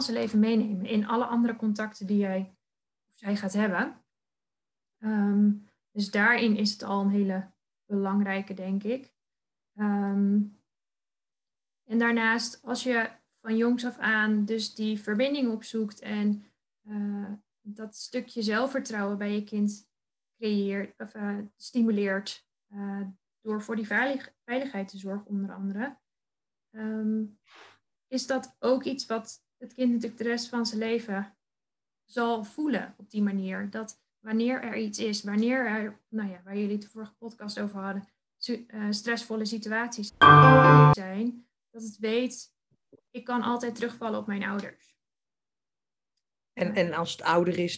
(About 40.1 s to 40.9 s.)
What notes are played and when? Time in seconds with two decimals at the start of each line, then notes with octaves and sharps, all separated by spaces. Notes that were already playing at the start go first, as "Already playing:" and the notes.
40.22 D3 D6 G6
40.42 C4
40.64 D3